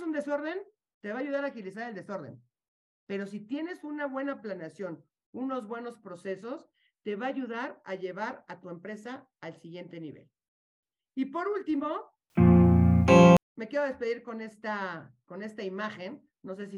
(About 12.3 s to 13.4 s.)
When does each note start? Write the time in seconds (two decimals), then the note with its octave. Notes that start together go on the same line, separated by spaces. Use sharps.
12.37 F2 A#2 F3
13.08 F3 G3 C#4 G4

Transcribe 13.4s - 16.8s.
me quiero despedir con esta, con esta imagen, no sé si